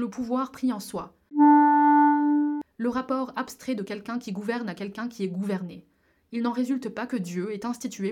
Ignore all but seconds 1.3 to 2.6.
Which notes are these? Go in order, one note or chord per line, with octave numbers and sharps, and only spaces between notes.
D4